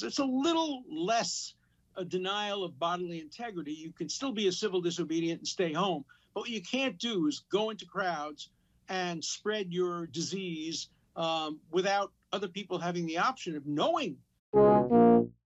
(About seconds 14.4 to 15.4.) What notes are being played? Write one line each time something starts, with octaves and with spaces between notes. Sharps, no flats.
C#2 B2 G#3
A#1 A#2 A#3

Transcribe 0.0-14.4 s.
It's a little less a denial of bodily integrity. You can still be a civil disobedient and stay home. But what you can't do is go into crowds and spread your disease um, without other people having the option of knowing